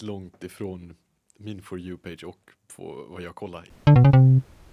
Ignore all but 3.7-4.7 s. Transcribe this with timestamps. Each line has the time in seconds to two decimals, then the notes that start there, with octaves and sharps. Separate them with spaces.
3.87 D3
3.96 B2
4.05 C#3
4.13 C3